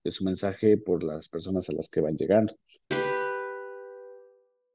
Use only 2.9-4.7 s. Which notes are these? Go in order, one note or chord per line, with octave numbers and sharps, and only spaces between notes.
G4 B4